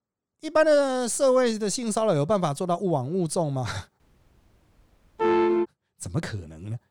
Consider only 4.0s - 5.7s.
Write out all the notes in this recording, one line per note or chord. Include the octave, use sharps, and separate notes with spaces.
A3 F4 A4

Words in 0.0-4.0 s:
一般的社会的性骚扰有办法做到勿往勿纵吗？